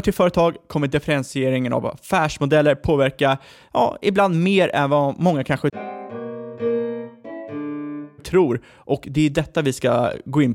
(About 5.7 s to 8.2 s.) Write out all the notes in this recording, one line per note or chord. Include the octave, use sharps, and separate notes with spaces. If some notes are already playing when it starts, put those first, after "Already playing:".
G3 G#3 C4 F#5 G5
B2 A#3
B2 A#3 A#4
C#4 E4
D3 G#3